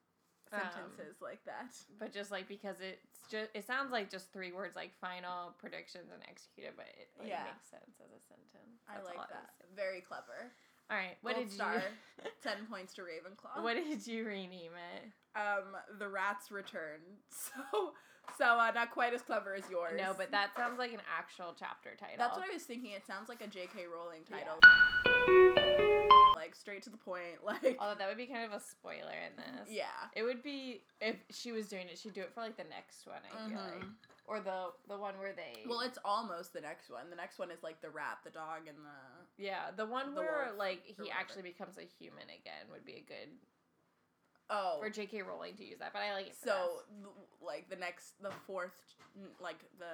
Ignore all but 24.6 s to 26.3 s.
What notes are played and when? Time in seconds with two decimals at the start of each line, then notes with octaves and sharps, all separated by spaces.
24.63 F#6
25.06 B4
25.28 F#4
25.57 D5
25.79 G#4
26.11 C6